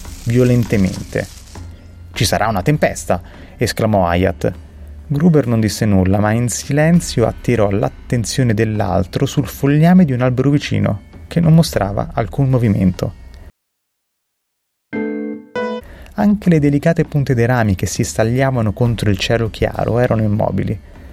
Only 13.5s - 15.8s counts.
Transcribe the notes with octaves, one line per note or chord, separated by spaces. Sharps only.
A3 B3 D4 A4 G6 C7
G#3 A3 F#4 B4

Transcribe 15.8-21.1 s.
Anche le delicate punte dei rami che si stagliavano contro il cielo chiaro erano immobili.